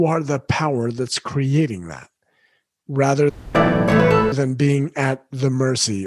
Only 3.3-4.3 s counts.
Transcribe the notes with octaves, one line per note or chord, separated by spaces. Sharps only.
B1 A2 E3 A3 D5
A2 E3 A3 C#5
B4
A4